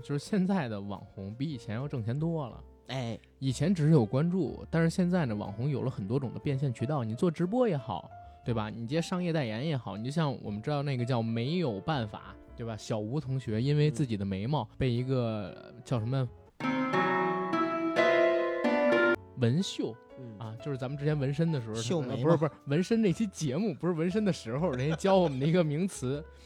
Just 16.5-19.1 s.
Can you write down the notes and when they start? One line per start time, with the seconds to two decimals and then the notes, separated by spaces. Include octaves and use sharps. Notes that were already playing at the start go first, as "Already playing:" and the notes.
16.60 D#3 C4
16.93 E3 F#3
17.53 E4
17.96 F4 B4 C5 D#5 E5
18.64 B3 D4
18.92 F4 A#4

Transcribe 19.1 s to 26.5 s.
纹绣嗯啊，就是咱们之前纹身的时候，呃绣眉毛不是不是纹身那期节目，不是纹身的时候，人家教我们的一个名词